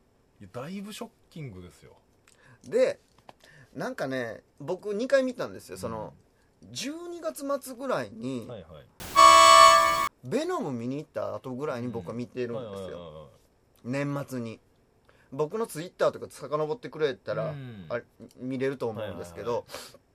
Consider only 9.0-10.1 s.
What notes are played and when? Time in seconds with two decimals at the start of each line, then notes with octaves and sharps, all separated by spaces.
9.17 E4 D5 C#6